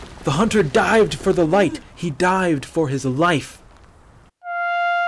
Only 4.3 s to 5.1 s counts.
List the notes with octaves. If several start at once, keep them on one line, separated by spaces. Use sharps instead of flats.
F5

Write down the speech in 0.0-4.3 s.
The hunter dived for the light. He dived for his life.